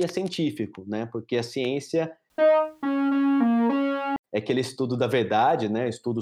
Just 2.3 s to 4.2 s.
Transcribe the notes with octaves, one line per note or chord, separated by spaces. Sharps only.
D#4
C#4
C#4
A#3
C#4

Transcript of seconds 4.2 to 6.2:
é aquele estudo da verdade, né, estudo